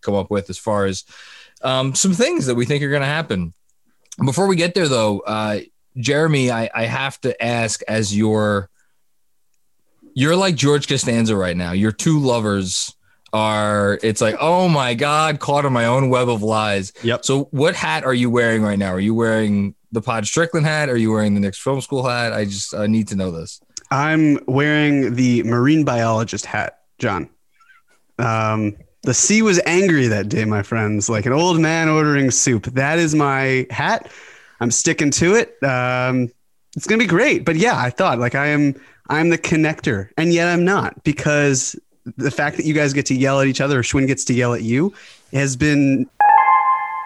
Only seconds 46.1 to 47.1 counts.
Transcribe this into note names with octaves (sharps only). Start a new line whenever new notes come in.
G#5
A5
C6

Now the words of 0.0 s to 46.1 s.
come up with as far as um, some things that we think are going to happen. Before we get there, though, uh, Jeremy, I, I have to ask, as your you're like George Costanza right now. Your two lovers are. It's like, oh my god, caught in my own web of lies. Yep. So, what hat are you wearing right now? Are you wearing the Pod Strickland hat? Are you wearing the Knicks Film School hat? I just I need to know this. I'm wearing the marine biologist hat, John. Um, the sea was angry that day, my friends, like an old man ordering soup. That is my hat. I'm sticking to it. Um, it's gonna be great. But yeah, I thought like I am I'm the connector, and yet I'm not because the fact that you guys get to yell at each other or Schwinn gets to yell at you has been